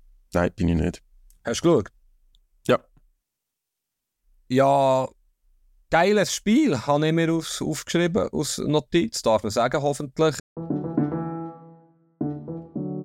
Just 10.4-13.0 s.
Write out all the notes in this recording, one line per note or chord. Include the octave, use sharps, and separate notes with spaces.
E3
D3 F#3
E3
D3
E3
D3
E3
D3 F#3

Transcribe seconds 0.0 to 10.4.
Nein, bin ich nicht. Hast du geschaut? Ja. Ja, geiles Spiel, habe ich mir auf, aufgeschrieben, aus Notiz, darf man sagen, hoffentlich.